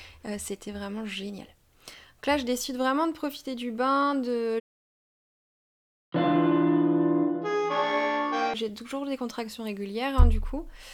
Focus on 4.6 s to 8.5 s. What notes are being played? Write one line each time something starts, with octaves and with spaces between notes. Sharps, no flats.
E3 D4 F4
G#4
D4 C#6
A#3 G5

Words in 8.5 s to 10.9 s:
J'ai toujours des contractions régulières, hein, du coup.